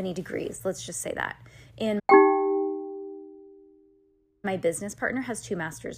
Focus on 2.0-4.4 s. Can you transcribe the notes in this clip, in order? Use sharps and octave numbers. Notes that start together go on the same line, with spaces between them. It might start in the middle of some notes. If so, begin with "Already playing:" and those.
D#4 G4 G5